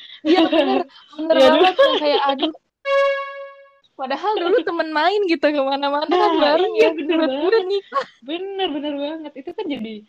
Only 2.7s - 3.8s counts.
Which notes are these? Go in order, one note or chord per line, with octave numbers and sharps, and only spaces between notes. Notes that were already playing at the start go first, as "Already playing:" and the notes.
C#5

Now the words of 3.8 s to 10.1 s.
Padahal dulu temen main gitu ke mana-mana kan Nah, bareng iya, ya. bener banget. nikah. Bener bener banget itu kan jadi